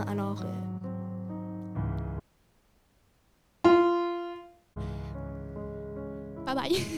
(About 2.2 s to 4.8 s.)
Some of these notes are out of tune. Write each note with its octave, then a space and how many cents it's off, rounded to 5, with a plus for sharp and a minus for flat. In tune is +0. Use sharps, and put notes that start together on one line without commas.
F4 -15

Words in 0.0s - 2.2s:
Alors, euh,